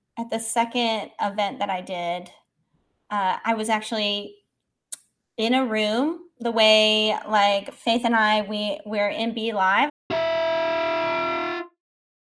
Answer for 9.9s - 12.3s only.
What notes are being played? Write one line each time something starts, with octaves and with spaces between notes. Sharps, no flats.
F4 E5